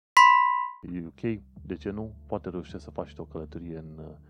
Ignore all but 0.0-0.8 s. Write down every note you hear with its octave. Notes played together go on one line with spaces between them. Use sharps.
B5 C6 B6